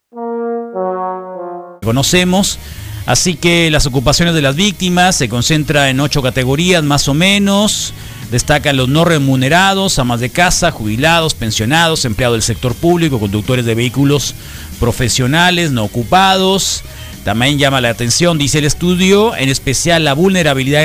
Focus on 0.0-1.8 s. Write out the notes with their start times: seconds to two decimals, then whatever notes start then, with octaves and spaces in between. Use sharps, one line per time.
0.14 A#3
0.75 F#3
1.36 F3